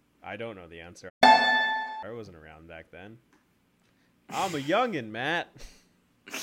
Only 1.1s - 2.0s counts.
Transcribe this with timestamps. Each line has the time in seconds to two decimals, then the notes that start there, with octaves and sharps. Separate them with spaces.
1.23 A5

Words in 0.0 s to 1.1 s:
I don't know the answer.